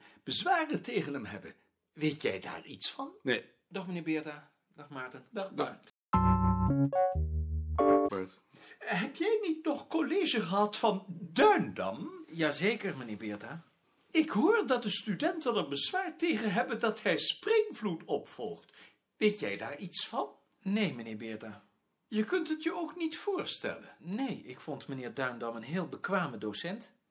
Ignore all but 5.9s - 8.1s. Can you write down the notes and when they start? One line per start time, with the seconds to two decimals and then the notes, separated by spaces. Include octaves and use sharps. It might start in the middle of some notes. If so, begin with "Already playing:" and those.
6.13 C2 G2 F#3 A5 C6 E6
6.68 C#3 C#4
6.93 C#5 F#5
7.15 D#2
7.78 D4 G4 A4 D5 F5 C#6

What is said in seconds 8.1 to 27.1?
Bart. Heb jij niet nog college gehad van Duindam? Jazeker meneer Beerta. Ik hoor dat de studenten er bezwaar tegen hebben dat hij Springvloed opvolgt. Weet jij daar iets van? Nee meneer Beerta. Je kunt het je ook niet voorstellen. Nee, ik vond meneer Duindam een heel bekwame docent.